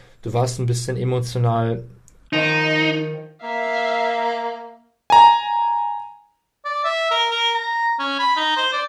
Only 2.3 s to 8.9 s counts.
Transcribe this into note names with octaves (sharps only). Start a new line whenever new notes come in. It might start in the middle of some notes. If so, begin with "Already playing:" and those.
D#3 F3 D#4
A#3 E5 F5
G#5 A#5
D5
E5
A#4
A#4
A#5
C#4
B5
D#4
C5
D5